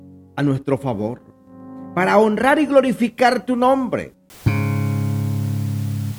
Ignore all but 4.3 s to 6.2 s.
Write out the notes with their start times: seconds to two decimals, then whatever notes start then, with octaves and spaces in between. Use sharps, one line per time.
4.46 G#2 C#3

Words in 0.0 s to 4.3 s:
a nuestro favor, para honrar y glorificar tu nombre